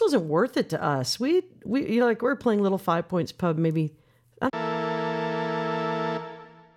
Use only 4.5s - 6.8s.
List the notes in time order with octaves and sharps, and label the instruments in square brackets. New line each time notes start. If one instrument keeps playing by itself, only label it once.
[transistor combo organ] E3 A#3 A4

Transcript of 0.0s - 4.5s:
wasn't worth it to us. We, we, you know, like we're playing Little Five Points Pub maybe, I